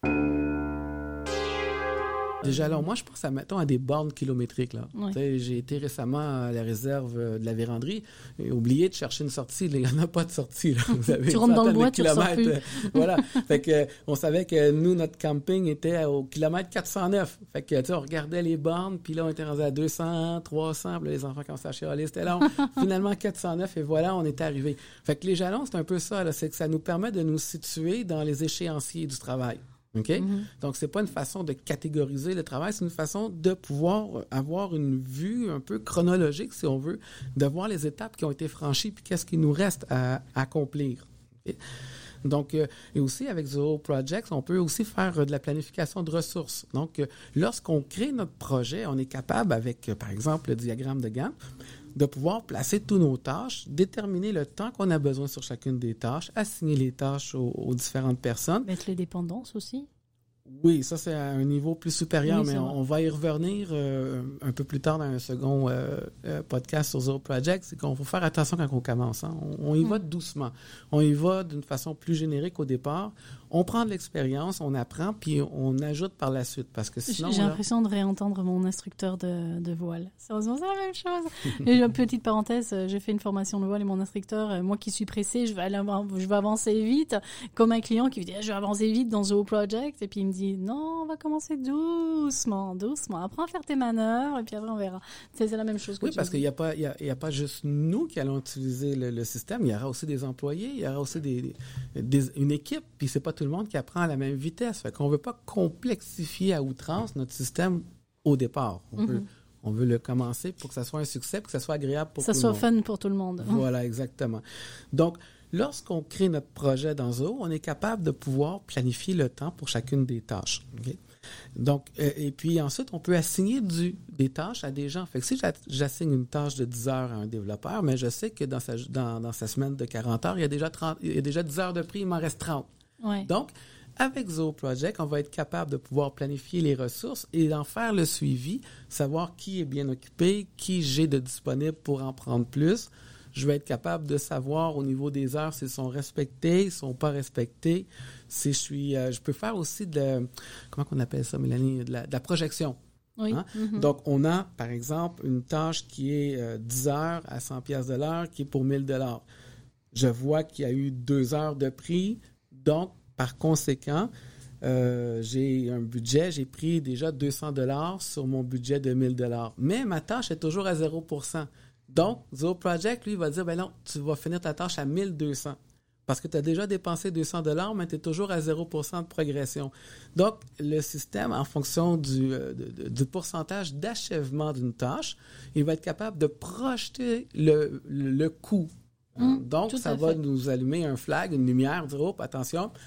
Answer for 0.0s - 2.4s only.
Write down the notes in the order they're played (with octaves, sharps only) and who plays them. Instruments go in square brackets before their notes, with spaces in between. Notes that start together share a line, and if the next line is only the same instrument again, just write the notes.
[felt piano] D2 D#7
[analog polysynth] G4 G#4 C5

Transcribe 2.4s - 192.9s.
Déjà, alors moi, je pense à, mettons, à des bornes kilométriques. Là. J'ai été récemment à la réserve euh, de la véranderie et oublié de chercher une sortie. Il n'y en a pas de sortie. Là. Vous avez tu rentres dans le bois, tu plus. voilà. fait que, on savait que nous, notre camping était au kilomètre 409. Fait que, tu on regardait les bornes, puis là, on était rendu à 200, 300, puis là, les enfants commençaient à chialer, c'était long. Finalement, 409, et voilà, on est arrivé. Fait que les jalons, c'est un peu ça, c'est que ça nous permet de nous situer dans les échéanciers du travail. OK? Mm-hmm. Donc, c'est pas une façon de catégoriser le travail, c'est une façon de pouvoir avoir une vue un peu chronologique, si on veut, de voir les étapes qui ont été franchies, puis qu'est-ce qui nous reste à, accomplir. Donc, euh, et aussi avec Zoho Projects, on peut aussi faire euh, de la planification de ressources. Donc, euh, lorsqu'on crée notre projet, on est capable avec, par exemple, le diagramme de Gantt, de pouvoir placer tous nos tâches, déterminer le temps qu'on a besoin sur chacune des tâches, assigner les tâches aux, aux différentes personnes. Mettre les dépendances aussi. Oui, ça c'est à un niveau plus supérieur, oui, mais on, on, va y revenir euh, un peu plus tard dans un second euh, euh, podcast sur Zero Project. C'est qu'on faut faire attention quand on commence. Hein. On, on, y mm. va doucement. On y va d'une façon plus générique au départ. On prend de l'expérience, on apprend, puis on ajoute par la suite. Parce que sinon. J'ai l'impression de réentendre mon instructeur de, de voile. Sérieusement, c'est la même chose. et une petite parenthèse, j'ai fait une formation de voile et mon instructeur, moi qui suis pressée, je vais, aller, je vais avancer vite, comme un client qui me dit je vais avancer vite dans Zero Project, et puis il me dit non, on va commencer doucement, doucement. Apprends à faire tes manœuvres et puis après on verra. C'est la même chose que Oui, parce qu'il n'y a pas, il y a, il y a, pas juste nous qui allons utiliser le, le, système. Il y aura aussi des employés, il y aura aussi des, des une équipe. Puis c'est pas tout le monde qui apprend à la même vitesse. Fait qu'on veut pas complexifier à outrance notre système au départ. On mm -hmm. veut on veut le commencer pour que ça soit un succès, pour que ça soit agréable pour ça tout soit le monde. fun pour tout le monde. Voilà, exactement. Donc, lorsqu'on crée notre projet dans Zoho, on est capable de pouvoir planifier le temps pour chacune des tâches. Okay? Donc, euh, et puis ensuite, on peut assigner du, des tâches à des gens. Fait que si j'assigne une tâche de 10 heures à un développeur, mais je sais que dans sa, dans, dans sa semaine de 40 heures, il y a déjà 30, il y a déjà 10 heures de prix, il m'en reste 30. Ouais. Donc, avec Zoho Project, on va être capable de pouvoir planifier les ressources et d'en faire le suivi, savoir qui est bien occupé, qui j'ai de disponible pour en prendre plus. Je vais être capable de savoir au niveau des heures s'ils sont respectés, s'ils sont pas respectés. Si je suis, euh, je peux faire aussi de, comment qu'on appelle ça, Mélanie, de la, de la projection. Oui. Hein? Mm -hmm. Donc, on a, par exemple, une tâche qui est euh, 10 heures à 100 pièces de l'heure, qui est pour 1000 dollars. Je vois qu'il y a eu deux heures de prix, donc par conséquent, euh, j'ai un budget, j'ai pris déjà 200 dollars sur mon budget de 1000 dollars. Mais ma tâche est toujours à 0%. Donc, Zoho Project, lui, va dire, ben non, tu vas finir ta tâche à 1200. Parce que tu as déjà dépensé 200 dollars, mais tu es toujours à 0% de progression. Donc, le système, en fonction du, euh, du, du pourcentage d'achèvement d'une tâche, il va être capable de projeter le, le, le coût Mmh, Donc, ça va fait. nous allumer un flag, une lumière, dire, oh, attention,